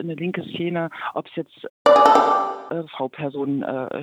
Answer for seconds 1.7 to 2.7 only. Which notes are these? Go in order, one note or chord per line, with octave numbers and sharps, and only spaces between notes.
D5
G#4
A4
G4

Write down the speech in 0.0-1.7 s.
eine linke Szene, ob es jetzt